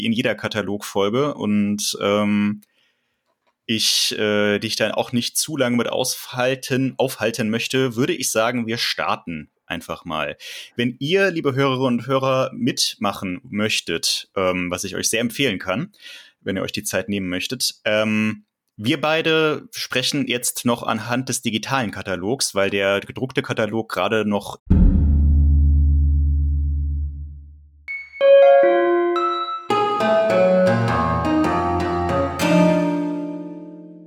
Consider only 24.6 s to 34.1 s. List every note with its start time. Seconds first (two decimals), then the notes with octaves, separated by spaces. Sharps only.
24.70 D2 C#3
27.88 C#7
28.21 C#5
28.42 F5
28.63 F4
29.16 E6
29.70 G#4
30.00 A3
30.30 F#3
30.67 A#2
30.88 E2
31.25 D#4
31.44 F2
31.80 F2
32.09 C#3
32.39 F3 A3 D4 D#4